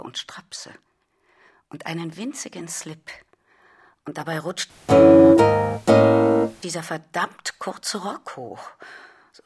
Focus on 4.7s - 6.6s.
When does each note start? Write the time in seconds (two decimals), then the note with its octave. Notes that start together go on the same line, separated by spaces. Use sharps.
4.89 F#2 D3 E3 C#4
5.38 D#2 G#2 A#4 D#5
5.87 A2 A#3 C#4 D#5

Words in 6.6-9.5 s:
dieser verdammt kurze Rock hoch, so